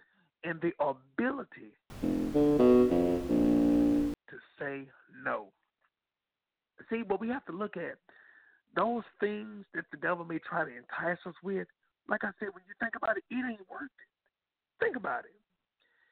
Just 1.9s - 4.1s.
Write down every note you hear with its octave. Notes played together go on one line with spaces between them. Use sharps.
F1
D3
B2
F2
A#1